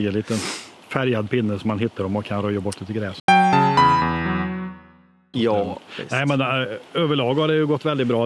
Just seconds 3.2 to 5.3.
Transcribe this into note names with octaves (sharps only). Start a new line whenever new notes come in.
F#3 G5
C#3 A5
E2 B5
E2
F#3